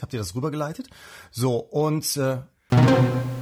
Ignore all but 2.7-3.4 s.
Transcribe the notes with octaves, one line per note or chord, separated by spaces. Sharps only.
B2
D#3
C3
C4
B2